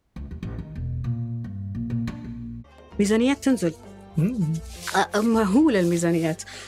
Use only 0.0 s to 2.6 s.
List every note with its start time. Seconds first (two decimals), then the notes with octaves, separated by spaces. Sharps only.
0.16 C#2
0.31 D#2
0.43 A1
0.59 D#3
0.75 E1
1.04 A#2
1.44 G2
1.75 A#1
1.90 A#2
2.07 D4
2.24 A#1